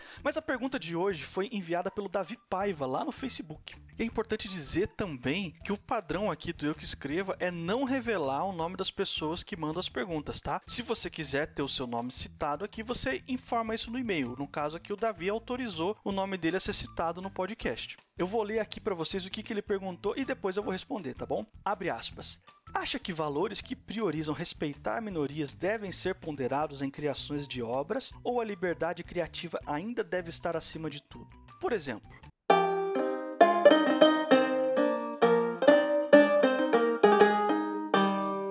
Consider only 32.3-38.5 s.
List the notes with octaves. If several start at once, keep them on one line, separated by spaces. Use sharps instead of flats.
F3 G4 G5
C4 D#4
G#3 F4 F5
D5
D#4 D#5
C4 D#4
D#4 D#5
D#3 C4 C5
A#3 D4
F3 A#3 A#4
C5
C4 D4 D#4 D5
G#3 D4 D5
C4 C5
D#4
A#3 A#4
G#3 G#4
G4
G#3 G#4
D#4
D#3 G3 G4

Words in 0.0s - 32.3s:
Mas a pergunta de hoje foi enviada pelo Davi Paiva lá no Facebook. É importante dizer também que o padrão aqui do Eu Que Escreva é não revelar o nome das pessoas que mandam as perguntas, tá? Se você quiser ter o seu nome citado aqui, você informa isso no e-mail. No caso aqui, o Davi autorizou o nome dele a ser citado no podcast. Eu vou ler aqui para vocês o que, que ele perguntou e depois eu vou responder, tá bom? Abre aspas. Acha que valores que priorizam respeitar minorias devem ser ponderados em criações de obras ou a liberdade criativa ainda deve estar acima de tudo? Por exemplo,